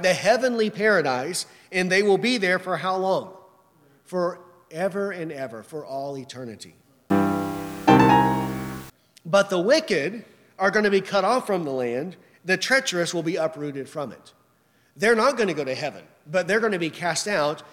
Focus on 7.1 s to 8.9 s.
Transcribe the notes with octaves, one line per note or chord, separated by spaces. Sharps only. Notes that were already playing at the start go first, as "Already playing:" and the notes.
Already playing: G2 E3 G3
C2 C3 D#3 G5 A5
A5
G#5 A#5